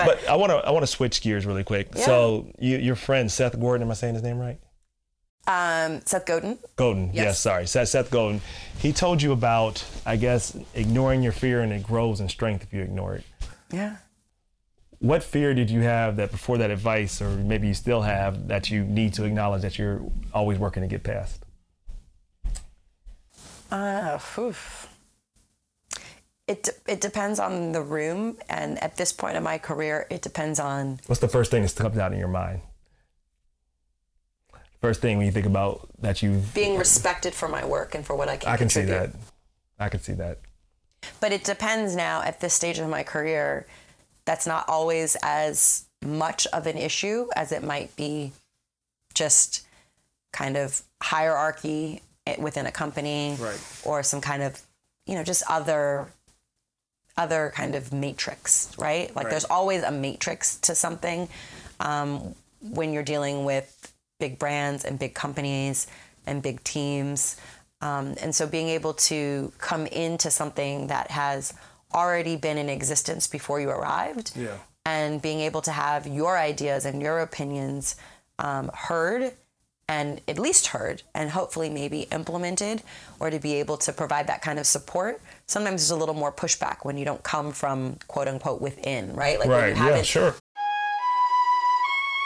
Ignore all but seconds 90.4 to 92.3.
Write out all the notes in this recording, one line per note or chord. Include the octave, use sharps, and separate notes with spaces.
G#5
B5
C#6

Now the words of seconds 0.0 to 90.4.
But, But I want to I want to switch gears really quick. Yeah. So you, your friend Seth Gordon, am I saying his name right? um, Seth Godin, Golden. Yes. Yes. sorry. Seth, Seth Golden. He told you about, I guess, ignoring your fear and it grows in strength if you ignore it. yeah. What fear did you have that before that advice, or maybe you still have, that you need to acknowledge that you're always working to get past? Uh, oof. It it depends on the room, and at this point in my career, it depends on What's the first thing that comes out in your mind? First thing when you think about that you, being respected for my work and for what I can. I can see that. I can see that. But it depends now at this stage of my career. That's not always as much of an issue as it might be just kind of hierarchy within a company Right. or some kind of, you know, just other other kind of matrix, right? Like Right. there's always a matrix to something um, when you're dealing with big brands and big companies and big teams. Um, and so being able to come into something that has already been in existence before you arrived Yeah. and being able to have your ideas and your opinions um, heard and at least heard and hopefully maybe implemented or to be able to provide that kind of support sometimes there's a little more pushback when you don't come from quote unquote within right like when you haven't sure.